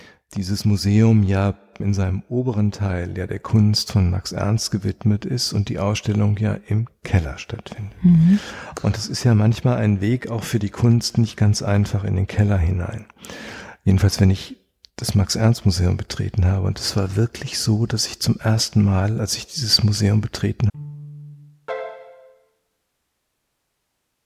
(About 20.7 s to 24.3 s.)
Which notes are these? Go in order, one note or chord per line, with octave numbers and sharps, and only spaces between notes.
D3
A4 C5 E5 F5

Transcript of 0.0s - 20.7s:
dieses Museum ja in seinem oberen Teil ja der Kunst von Max Ernst gewidmet ist und die Ausstellung ja im Keller stattfindet. Mhm. Und es ist ja manchmal ein Weg auch für die Kunst nicht ganz einfach in den Keller hinein. Jedenfalls, wenn ich das Max Ernst Museum betreten habe. Und es war wirklich so, dass ich zum ersten Mal, als ich dieses Museum betreten